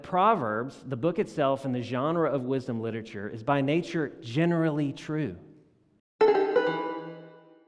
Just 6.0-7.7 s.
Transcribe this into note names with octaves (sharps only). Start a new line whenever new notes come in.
A4
G#4
D#4 G4
B4
E3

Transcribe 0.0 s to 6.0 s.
Proverbs, the book itself and the genre of wisdom literature, is by nature generally true.